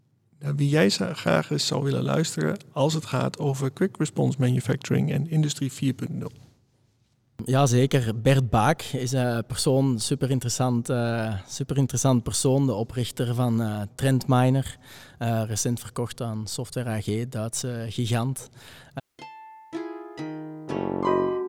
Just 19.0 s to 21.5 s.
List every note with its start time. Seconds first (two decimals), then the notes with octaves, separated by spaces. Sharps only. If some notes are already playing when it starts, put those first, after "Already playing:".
19.19 A5 C6
19.73 E4 F4 G#4
20.17 D#3 B5
20.69 F#1 G3 A3 C#4
21.03 F#4 D#5 B5 C6 D6